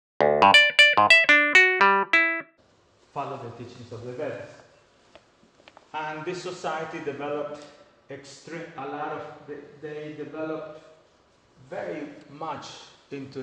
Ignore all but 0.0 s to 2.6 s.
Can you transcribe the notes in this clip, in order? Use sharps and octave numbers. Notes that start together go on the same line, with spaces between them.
D2
G2
D5
D5
G#2
E5
D4
F#4
G3
E4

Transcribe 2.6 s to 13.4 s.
followed the teachings of the Vedas. And this society developed extreme, a lot of, they, they developed very much into